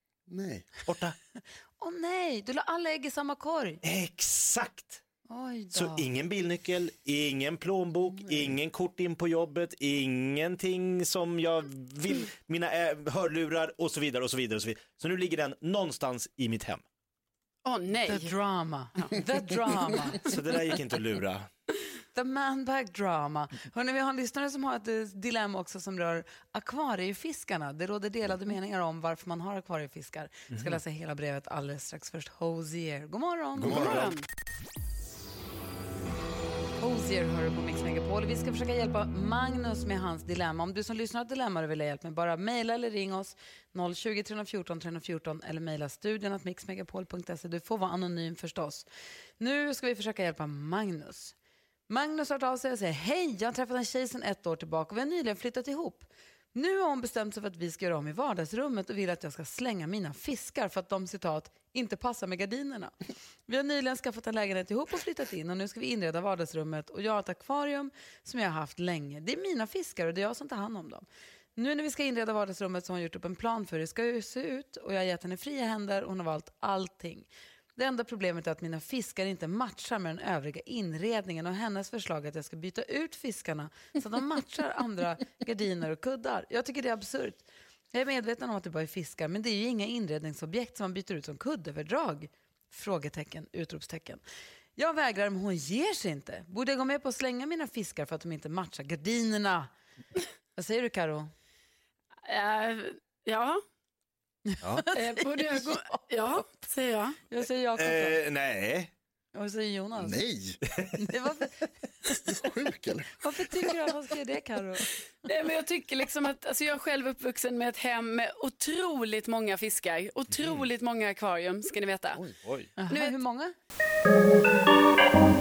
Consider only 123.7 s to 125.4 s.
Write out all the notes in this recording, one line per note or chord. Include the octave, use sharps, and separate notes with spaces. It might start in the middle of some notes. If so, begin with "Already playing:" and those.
D#5
F3 G3 G#3 G#4 C#5
B4 A5
D4 G4 D5 A#5 C#6
C5 C#5 F5 G5 A#5 B5
F#2 G3 G#3 C4 D#4